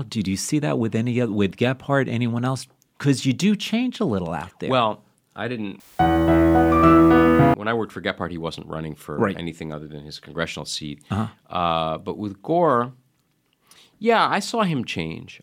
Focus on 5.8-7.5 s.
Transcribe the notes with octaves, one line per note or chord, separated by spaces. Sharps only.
E2 F#5
E2 E5
B3 F#5
D6
E3 E5 E6
B3
C#3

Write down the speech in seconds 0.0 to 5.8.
Did you see that with any with Gephardt, anyone else? Because you do change a little out there. well, I didn't.